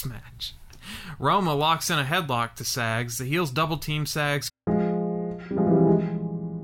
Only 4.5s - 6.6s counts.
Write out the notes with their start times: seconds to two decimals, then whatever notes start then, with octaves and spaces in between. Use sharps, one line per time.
4.67 F3 G#3
5.51 G3
5.57 F3 G#3
5.67 E3 G3
5.78 E3
5.87 F3 G#3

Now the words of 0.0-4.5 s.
match. Roma locks in a headlock to Sags. The heels double team Sags,